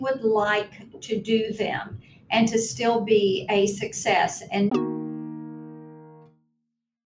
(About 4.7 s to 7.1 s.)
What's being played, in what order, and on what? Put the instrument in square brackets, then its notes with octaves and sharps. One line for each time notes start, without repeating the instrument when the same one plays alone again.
[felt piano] D#3 A#3 [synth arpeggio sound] B3 F#4